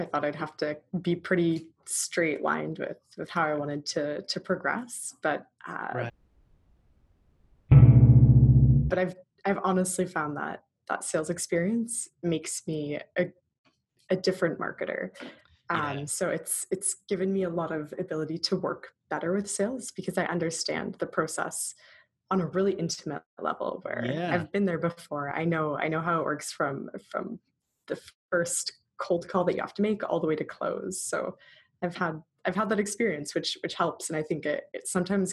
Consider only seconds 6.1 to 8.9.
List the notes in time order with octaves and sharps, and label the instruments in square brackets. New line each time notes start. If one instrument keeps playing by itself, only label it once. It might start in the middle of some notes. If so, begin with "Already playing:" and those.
[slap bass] C2 A#2 D3 E3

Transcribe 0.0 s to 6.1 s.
I thought I'd have to be pretty straight lined with with how I wanted to to progress, but uh, right.